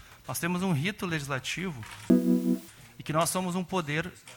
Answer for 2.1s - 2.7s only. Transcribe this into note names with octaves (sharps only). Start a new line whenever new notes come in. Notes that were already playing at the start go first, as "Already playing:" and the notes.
Already playing: F#3 B3 E4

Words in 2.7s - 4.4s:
e que nós somos um poder,